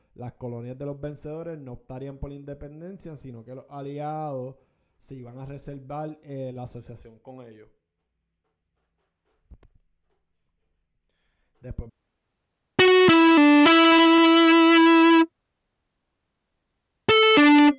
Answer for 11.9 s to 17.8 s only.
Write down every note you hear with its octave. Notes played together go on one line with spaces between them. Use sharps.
F#4
E4
D4
E4
A4
D4